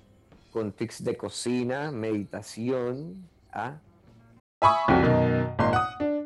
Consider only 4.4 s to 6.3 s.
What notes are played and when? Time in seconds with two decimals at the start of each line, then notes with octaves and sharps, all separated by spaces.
4.62 E5 G#5 B5 C#6 D#6
4.88 C2 F2 C3 F#4
5.02 F#2 B2 D#3 D#4
5.59 G#1 A#2 D#4 C6
5.73 F#5 D#6
6.00 D4